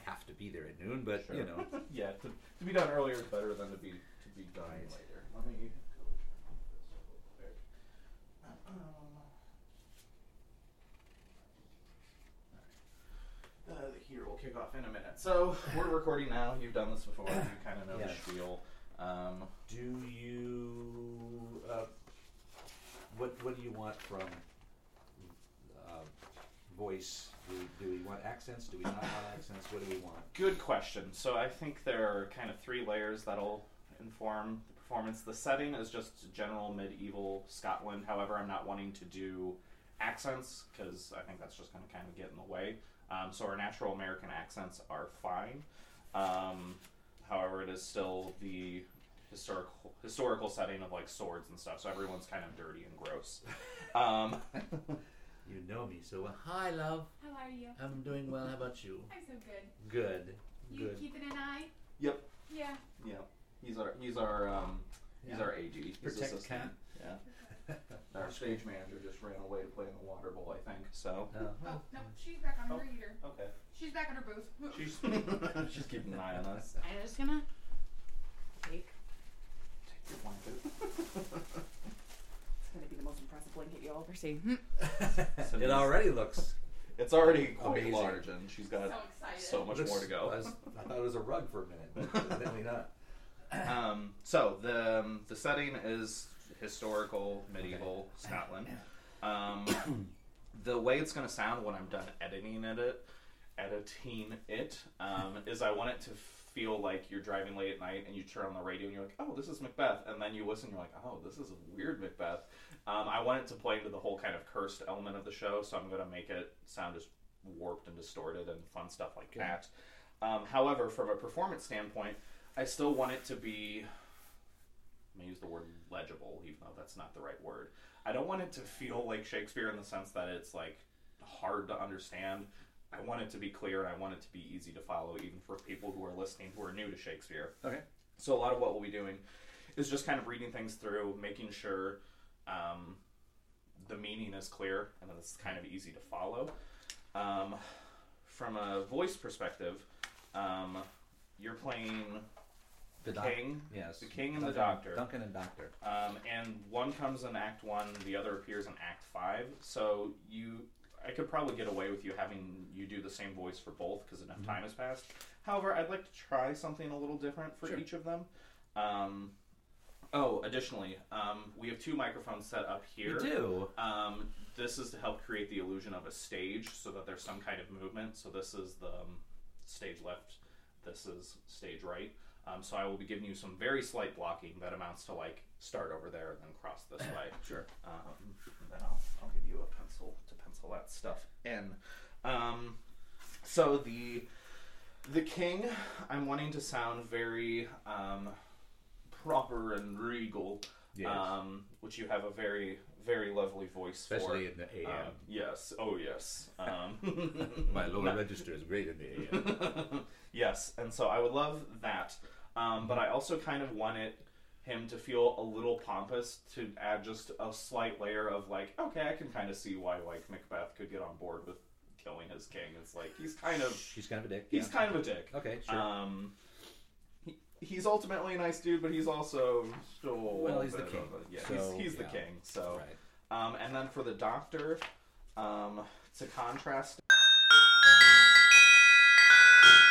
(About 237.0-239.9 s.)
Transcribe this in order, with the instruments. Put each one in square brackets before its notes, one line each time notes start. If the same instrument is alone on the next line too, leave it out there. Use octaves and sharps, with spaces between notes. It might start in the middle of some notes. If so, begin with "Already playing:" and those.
[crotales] G6
F6
G#6
B6
B6
D#7
B6
F#6
F6